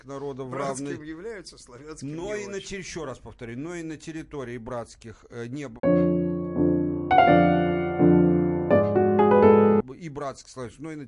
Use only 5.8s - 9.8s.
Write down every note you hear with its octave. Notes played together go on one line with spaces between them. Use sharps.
F2 D3 F3 C#5
F2 D3 F3
F#5
F5
F2 D3 F3 D5
F2 D3 F3
G#2 G#3 D5
F#4
G#4
B4
G#2 G#3 A4